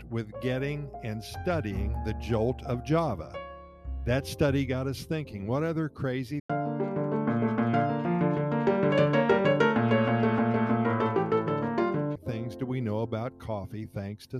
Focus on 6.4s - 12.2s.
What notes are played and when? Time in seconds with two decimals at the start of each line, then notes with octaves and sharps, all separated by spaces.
6.49 D3 F5
6.65 A#3
6.80 G3
6.96 D3
7.12 A3
7.27 A#2
7.42 A3
7.58 A#2
7.73 D3 F5
7.89 A#3
8.05 F3
8.21 D3
8.37 D3
8.52 A#3
8.67 G3
8.83 D3
8.92 C#5
8.98 D3 D5
9.13 A#3 C#5
9.29 G3 A#4
9.44 D3 C#5
9.60 A3 A#4
9.76 A#2
9.91 A3 C#5
10.07 A#2
10.23 A3
10.38 A#2
10.54 A3
10.69 A#2
10.85 A2 A#4
11.00 A3 A4
11.16 E3 G4
11.32 A2 A4
11.47 D3 A4
11.62 A#3
11.78 G3 F4
11.94 D3